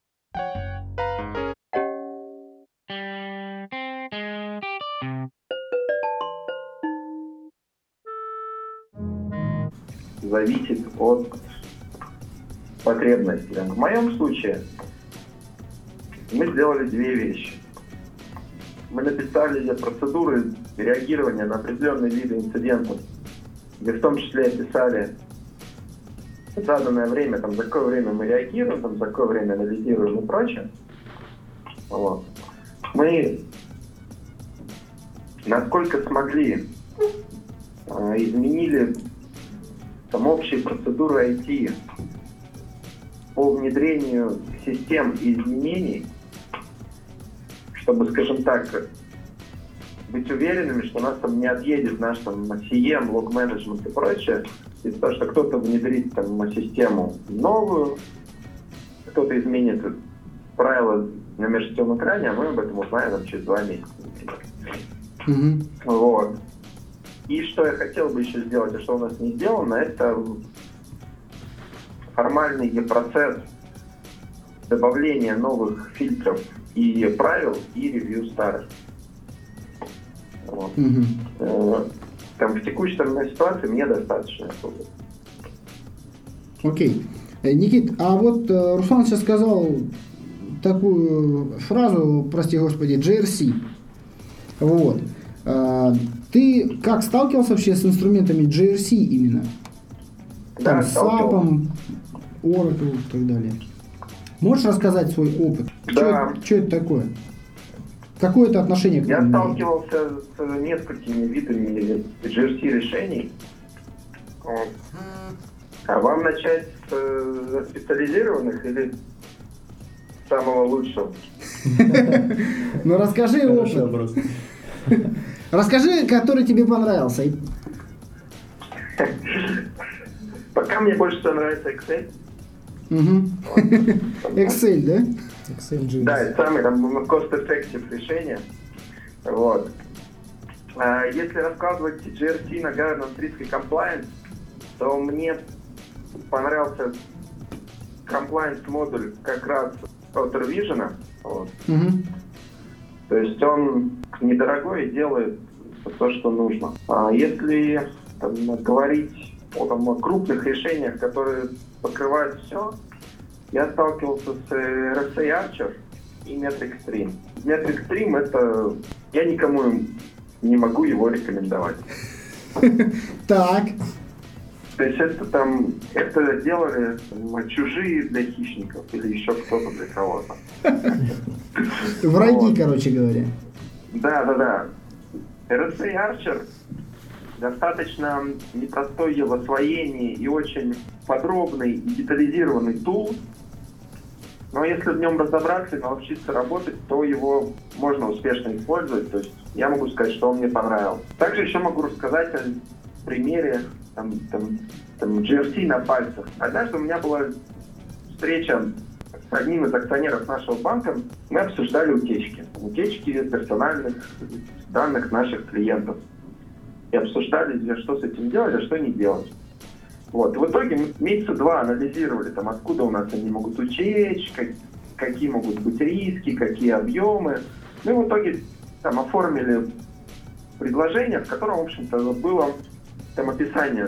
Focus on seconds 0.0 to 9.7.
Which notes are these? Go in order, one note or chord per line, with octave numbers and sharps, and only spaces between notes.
F3 C#5 F#5 G5
F#1
B4 F5 A#5
G#2
C#4 G#4 A#4
C#4 G4 C#5 D#5 F#5
G3
C4
G#3
G4
D5
C3
C5
B4
D5
A5
C6
C5
D#4
A4
F1 F#2 G#3
A#1 A2 D#3 G#3